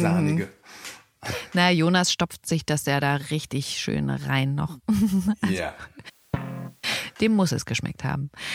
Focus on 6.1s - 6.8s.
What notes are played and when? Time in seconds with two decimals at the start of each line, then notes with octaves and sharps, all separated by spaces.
6.33 C3
6.36 F3
6.39 G#3